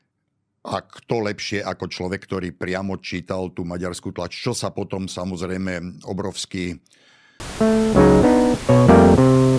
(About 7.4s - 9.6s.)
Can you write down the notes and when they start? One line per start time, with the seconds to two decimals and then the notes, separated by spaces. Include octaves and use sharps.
7.61 A3
7.95 C#2 F#3 G#3 D#4
8.23 B3 D4 D#4
8.69 B2 C#5
8.88 F2 G3 A3 A#3 A#4 D5
9.18 C3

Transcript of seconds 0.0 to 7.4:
a kto lepšie ako človek, ktorý priamo čítal tú maďarskú tlač, čo sa potom samozrejme obrovsky